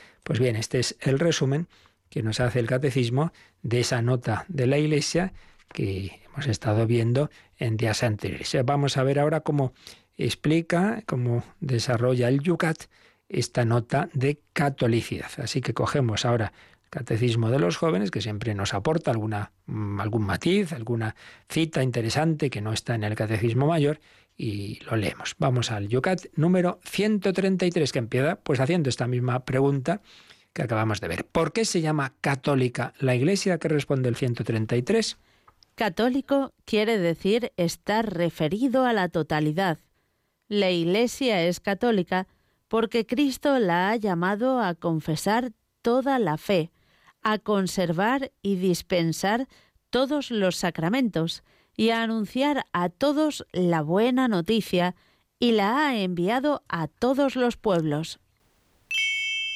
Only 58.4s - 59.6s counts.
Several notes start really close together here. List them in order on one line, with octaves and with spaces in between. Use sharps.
E7 G7 C#7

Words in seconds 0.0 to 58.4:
Pues bien, este es el resumen que nos hace el catecismo de esa nota de la Iglesia que hemos estado viendo en días anteriores. Vamos a ver ahora cómo explica cómo desarrolla el Yucat esta nota de catolicidad. Así que cogemos ahora el Catecismo de los Jóvenes, que siempre nos aporta alguna, mm, algún matiz, alguna cita interesante que no está en el Catecismo Mayor, y lo leemos. Vamos al Yucat número 133, que empieza pues haciendo esta misma pregunta que acabamos de ver. ¿Por qué se llama católica la Iglesia? que responde el 133? Católico quiere decir estar referido a la totalidad la Iglesia es católica porque Cristo la ha llamado a confesar toda la fe, a conservar y dispensar todos los sacramentos y a anunciar a todos la buena noticia y la ha enviado a todos los pueblos.